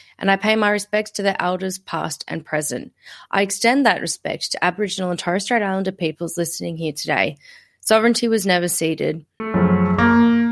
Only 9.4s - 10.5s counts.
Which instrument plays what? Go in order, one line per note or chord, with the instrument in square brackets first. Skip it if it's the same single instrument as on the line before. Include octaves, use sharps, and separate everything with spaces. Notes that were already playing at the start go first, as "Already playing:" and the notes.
Already playing: [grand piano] A3
F#2 C#3 F3
A#3